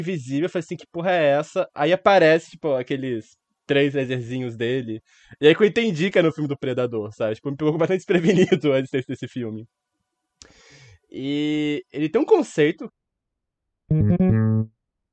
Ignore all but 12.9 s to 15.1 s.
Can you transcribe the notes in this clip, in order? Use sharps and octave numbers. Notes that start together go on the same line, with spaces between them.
D#3
G#2
F3
F#3
A2